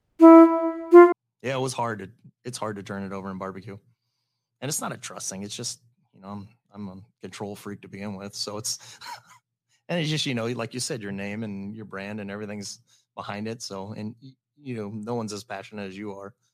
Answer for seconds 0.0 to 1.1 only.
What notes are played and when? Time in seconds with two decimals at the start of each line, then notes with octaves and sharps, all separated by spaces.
0.20 E4
0.92 F4